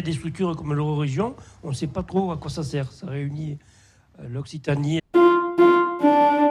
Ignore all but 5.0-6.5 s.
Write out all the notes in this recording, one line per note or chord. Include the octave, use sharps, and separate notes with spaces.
F4
F4
D4